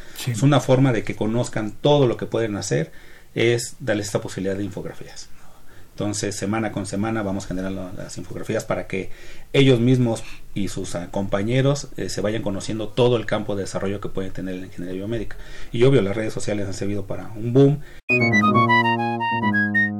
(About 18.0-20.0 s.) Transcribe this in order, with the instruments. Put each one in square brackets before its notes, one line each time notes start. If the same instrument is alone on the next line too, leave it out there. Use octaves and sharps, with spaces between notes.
[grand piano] B2 [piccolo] D#7
[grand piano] A#2 [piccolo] C#7
[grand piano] G#2 [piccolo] B6
[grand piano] G#2 [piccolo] D#6
[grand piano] B2
[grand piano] A#2 [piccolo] C#6
[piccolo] B5
A#5
G#5
A#5
[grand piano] A#2
[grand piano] G#2 [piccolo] B5
[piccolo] G#6
A#6